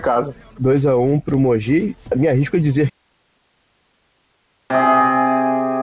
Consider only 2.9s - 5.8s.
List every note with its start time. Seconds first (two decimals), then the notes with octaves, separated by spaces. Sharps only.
4.70 C3 G#4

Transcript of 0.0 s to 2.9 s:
em casa. 2x1 um pro Mogi. Me arrisco a dizer